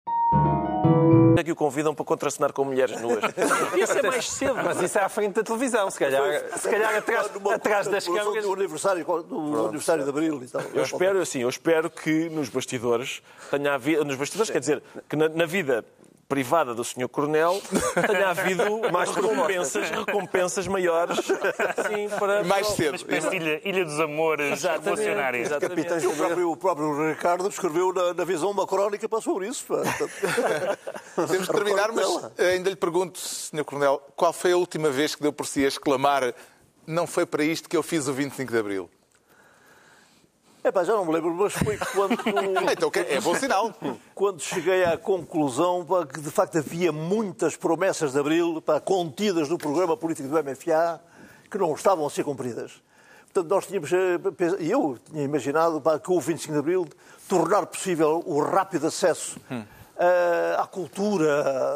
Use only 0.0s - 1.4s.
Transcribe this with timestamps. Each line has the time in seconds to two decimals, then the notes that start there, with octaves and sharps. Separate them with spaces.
0.07 A#5
0.32 D2 G#3
0.45 D#4 F4
0.65 F#5
0.84 D3 E3 B3 E4 G#4 B4
1.11 B1 B2 D7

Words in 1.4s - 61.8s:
é que o convidam para contracenar com mulheres nuas. Ia ser mais cedo. Mas isso é à frente da televisão, se calhar, se calhar atrás, atrás das câmaras. Do aniversário, do aniversário de Abril e tal. Eu espero, assim, eu espero que nos bastidores tenha havido, nos bastidores, quer dizer, que na, na vida privada do Sr. Coronel tenha havido mais recompensas, recompensas maiores sim, para, Mais Uma cedo. espécie de ilha, ilha dos amores revolucionários. exatamente. Capitães o próprio, o próprio Ricardo escreveu na, na visão uma crónica para sobre isso. Temos de terminar, mas ainda lhe pergunto, Sr. Coronel, qual foi a última vez que deu por si a exclamar não foi para isto que eu fiz o 25 de Abril? É pá, já não me lembro, mas foi quando, Então é bom sinal. quando cheguei à conclusão pá, que de facto havia muitas promessas de Abril pá, contidas no programa político do MFA que não estavam a ser cumpridas. Portanto, nós tínhamos, eh, e eu tinha imaginado pá, que o 25 de Abril tornar possível o rápido acesso eh, à cultura,